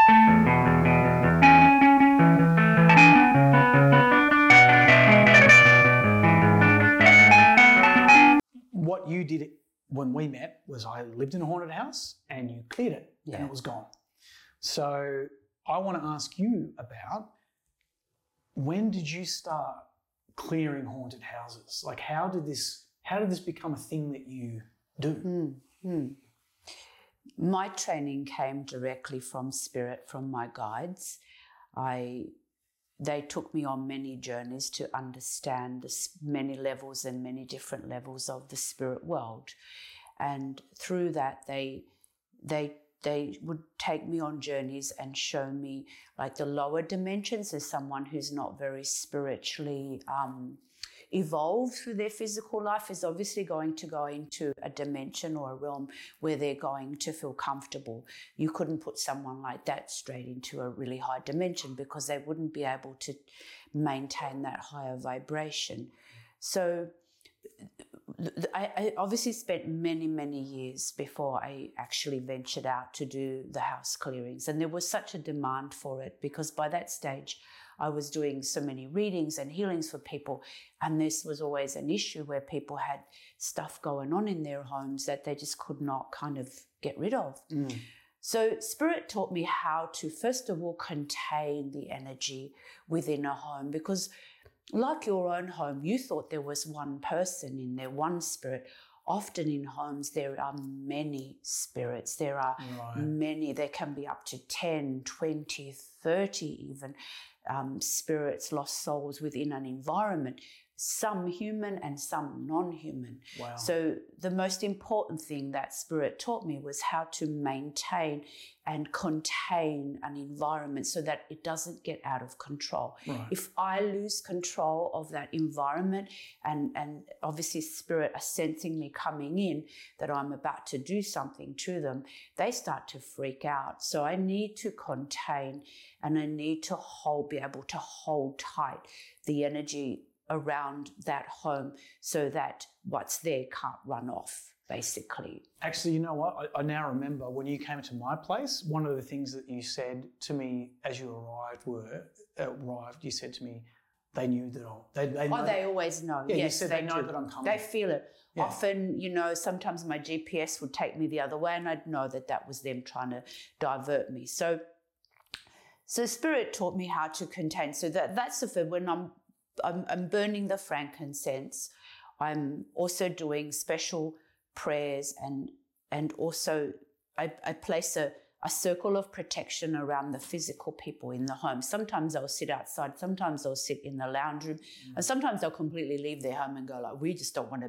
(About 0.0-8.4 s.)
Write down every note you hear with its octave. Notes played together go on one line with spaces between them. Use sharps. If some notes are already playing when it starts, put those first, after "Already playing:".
Already playing: A5
A3
E2
B2
E2
B2
E2
E2
C#4 G#5
C#4
C#4
C#4
E3
E3
A3
E3
A5
D4 G#5
B3
C#3
B3
C#3
B3
D4
D4
B2 F#5
D4
B2 E5
G#3
B2 E5
D5
C#5
B2 D5
B2
B2
G#2
E3
G#2
D4
D4
G#2 E5
F#5
A3
G#5
A3
B3 F#5
F#3
A5
B3
G#5
D4